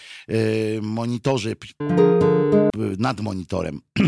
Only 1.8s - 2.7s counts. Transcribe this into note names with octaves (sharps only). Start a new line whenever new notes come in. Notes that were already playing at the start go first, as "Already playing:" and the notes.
Already playing: D3
F3
G#4 A#4
D3
G#3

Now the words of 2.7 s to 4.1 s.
nad monitorem.